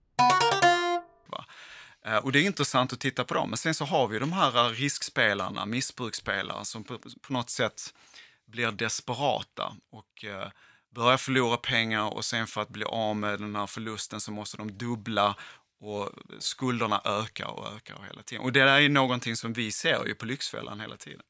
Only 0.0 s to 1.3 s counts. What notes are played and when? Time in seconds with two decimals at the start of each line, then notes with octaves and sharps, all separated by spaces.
0.19 B3
0.30 F#4
0.41 A#3
0.51 G4
0.62 F4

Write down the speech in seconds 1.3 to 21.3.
Va? Eh, och det är intressant att titta på dem. Men sen så har vi de här riskspelarna, missbruksspelarna som på, på något sätt blir desperata och eh, börjar förlora pengar och sen för att bli av med den här förlusten så måste de dubbla och skulderna ökar och ökar hela tiden. Och det där är någonting som vi ser ju på Lyxfällan hela tiden.